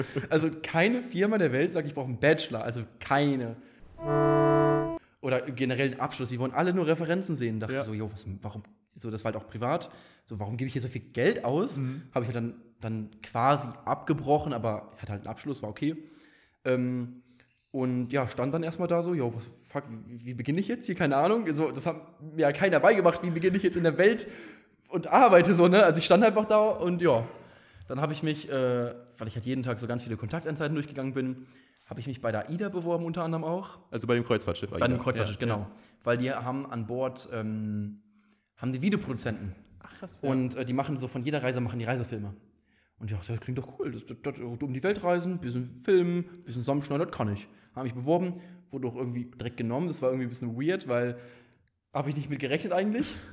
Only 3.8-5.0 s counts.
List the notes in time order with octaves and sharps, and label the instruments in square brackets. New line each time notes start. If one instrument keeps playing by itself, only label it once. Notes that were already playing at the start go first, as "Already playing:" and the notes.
[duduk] D3 [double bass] E4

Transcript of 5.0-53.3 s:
Oder generell einen Abschluss, die wollen alle nur Referenzen sehen. Da dachte ja. so, jo, was, warum, so, das war halt auch privat, so, warum gebe ich hier so viel Geld aus? Mhm. Habe ich halt dann, dann quasi abgebrochen, aber hatte halt einen Abschluss, war okay. Ähm, und ja, stand dann erstmal da so, ja, was, fuck, wie, beginne ich jetzt hier? Keine Ahnung. So, das hat mir ja keiner beigebracht, wie beginne ich jetzt in der Welt und arbeite so, ne? Also ich stand einfach da und ja. Dann habe ich mich, äh, weil ich halt jeden Tag so ganz viele Kontakteinzeiten durchgegangen bin, habe ich mich bei der AIDA beworben, unter anderem auch. Also bei dem Kreuzfahrtschiff AIDA. Bei dem Kreuzfahrtschiff, ja, genau. Ja. Weil die haben an Bord, ähm, haben die Videoproduzenten. Ach krass. Ja. Und äh, die machen so von jeder Reise, machen die Reisefilme. Und ja, das klingt doch cool. Das, das, das, um die Welt reisen, bisschen filmen, bisschen zusammenschneiden, das kann ich. Habe mich beworben, wurde auch irgendwie direkt genommen. Das war irgendwie ein bisschen weird, weil habe ich nicht mit gerechnet eigentlich.